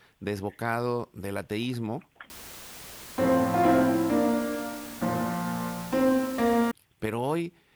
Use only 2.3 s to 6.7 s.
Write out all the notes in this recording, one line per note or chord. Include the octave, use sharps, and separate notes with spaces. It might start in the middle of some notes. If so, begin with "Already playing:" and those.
A2 F3 C4
F4
C4 E4
A#3 D4
A#2 F3
C4
A#3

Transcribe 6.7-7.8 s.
pero hoy